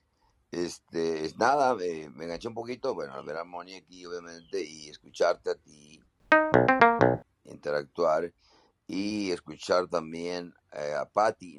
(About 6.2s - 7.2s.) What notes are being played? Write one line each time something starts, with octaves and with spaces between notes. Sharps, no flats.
D#4
B1
C4
A#3
B1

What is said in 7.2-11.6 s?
interactuar y escuchar también eh, a Patti.